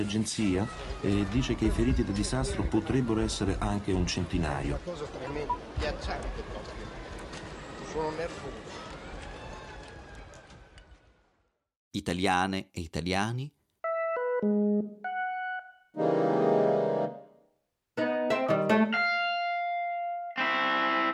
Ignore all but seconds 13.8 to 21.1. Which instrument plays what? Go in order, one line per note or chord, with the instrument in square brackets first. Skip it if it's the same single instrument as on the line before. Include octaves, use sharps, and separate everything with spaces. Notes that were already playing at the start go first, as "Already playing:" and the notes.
[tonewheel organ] E5
B4
G#3
F#5
[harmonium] C#3 E3 G3 G#3 A#3 D#4
[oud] B3 D#4
C4 E5
D#3 G3
A3 C#5
[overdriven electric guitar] F5
C4 E4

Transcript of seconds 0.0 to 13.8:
agenzia agenzia e dice che i feriti del disastro potrebbero essere anche un centinaio. Una cosa tremenda, ghiacciante proprio. Sono nervoso. italiane e italiani,